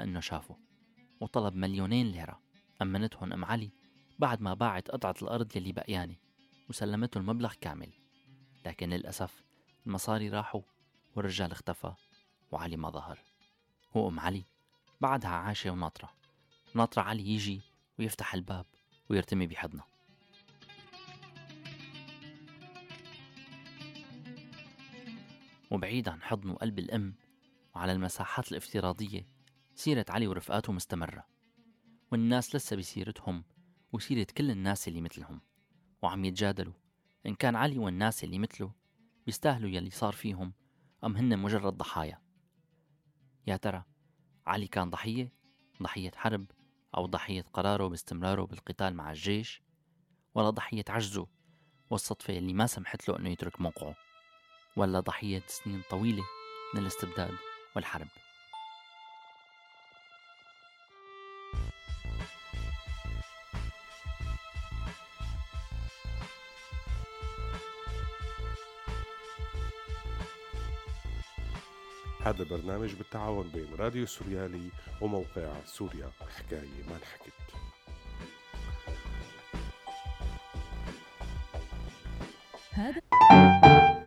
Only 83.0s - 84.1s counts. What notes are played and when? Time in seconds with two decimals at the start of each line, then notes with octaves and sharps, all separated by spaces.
83.12 B5
83.21 A5
83.30 F#2 D3 F#3 G5
83.62 E1 D2 D3 G5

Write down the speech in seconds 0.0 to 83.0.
إنه شافه وطلب مليونين ليرة. أمنتهم أم علي بعد ما باعت قطعة الأرض يلي بقيانة وسلمته المبلغ كامل. لكن للأسف المصاري راحوا والرجال اختفى وعلي ما ظهر. وأم علي بعدها عايشة وناطرة ناطرة علي يجي ويفتح الباب. ويرتمي بحضنها وبعيد عن حضن وقلب الأم وعلى المساحات الافتراضية سيرة علي ورفقاته مستمرة. والناس لسه بسيرتهم وسيرة كل الناس اللي مثلهم. وعم يتجادلوا. إن كان علي والناس اللي مثله بيستاهلوا يلي صار فيهم أم هن مجرد ضحايا. يا ترى علي كان ضحية؟ ضحية حرب؟ أو ضحية قراره باستمراره بالقتال مع الجيش ولا ضحية عجزه والصدفة اللي ما سمحت له أنه يترك موقعه ولا ضحية سنين طويلة من الاستبداد والحرب. هذا البرنامج بالتعاون بين راديو سوريالي وموقع سوريا. حكاية ما انحكت. هذا